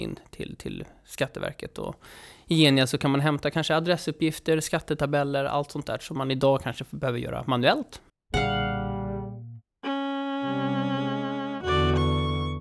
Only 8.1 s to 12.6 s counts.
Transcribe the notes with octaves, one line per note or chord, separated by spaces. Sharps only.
B1 A#2 D3 G3 G#4 F5 F#5
C#4
C3 G3 C4
G#3
E2 D3 F#4 D5
C#6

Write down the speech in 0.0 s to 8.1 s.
in till, till Skatteverket. Och I gengäld så kan man hämta kanske adressuppgifter, skattetabeller, allt sånt där som man idag kanske behöver göra manuellt